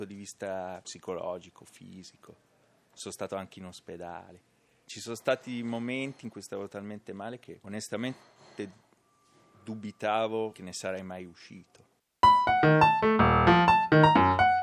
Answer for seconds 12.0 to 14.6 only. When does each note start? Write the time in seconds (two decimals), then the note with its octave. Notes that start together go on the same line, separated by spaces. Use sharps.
12.23 B5
12.47 F#5
12.63 D#3
12.81 A5
13.02 A3
13.19 D#1
13.47 F3
13.68 A5
13.92 D#3
14.03 A#5
14.15 F#2
14.39 F#5